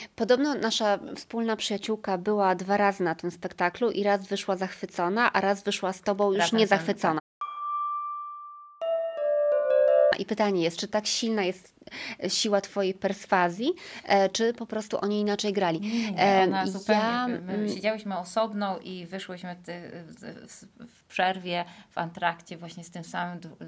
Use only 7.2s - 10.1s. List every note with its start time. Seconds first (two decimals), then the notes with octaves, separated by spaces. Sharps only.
7.41 D6
8.82 E5
9.17 D5
9.52 C5
9.70 D5
9.88 E5